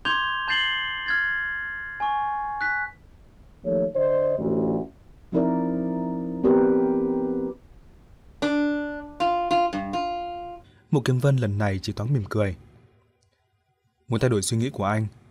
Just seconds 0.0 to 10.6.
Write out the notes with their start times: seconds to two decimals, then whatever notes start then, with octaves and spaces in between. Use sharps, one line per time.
0.05 C6 D6 G6 G#6 F7 G7
0.48 A5 G6 A6 C7 F#7 G7
1.06 F6 G#6 A6
2.00 G#5 C#6
2.61 F#6 B6
3.64 D#2 F3 A3 C#5
3.95 D3 C5 D5 D#5
4.38 A1 D2
5.32 F3 C4 D#4 E4 A#4 D5
6.44 B3 C4 D4 G4 A#4 B4
8.42 D4
9.20 F4
9.51 F4
9.73 G2
9.93 F4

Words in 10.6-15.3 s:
Mộ Kiếm Vân lần này chỉ thoáng mỉm cười. Muốn thay đổi suy nghĩ của anh,